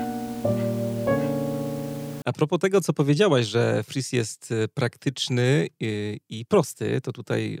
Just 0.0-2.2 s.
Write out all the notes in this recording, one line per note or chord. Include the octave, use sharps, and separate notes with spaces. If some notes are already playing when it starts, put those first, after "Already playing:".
Already playing: B2 A#3 D4 F#5
A#2 G3 A#3 D5
D3 A#3 C#4 C#5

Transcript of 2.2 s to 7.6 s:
A propos tego, co powiedziałaś, że Fris jest e, praktyczny i, i prosty, to tutaj